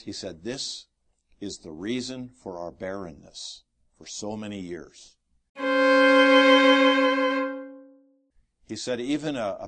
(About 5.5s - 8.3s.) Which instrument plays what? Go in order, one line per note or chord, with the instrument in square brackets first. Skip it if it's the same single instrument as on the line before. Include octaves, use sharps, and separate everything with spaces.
[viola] C#4 C5